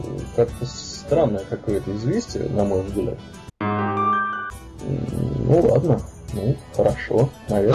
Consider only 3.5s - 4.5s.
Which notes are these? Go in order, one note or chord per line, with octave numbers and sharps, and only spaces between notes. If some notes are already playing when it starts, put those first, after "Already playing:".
G#2
G4
D6
G6
F#6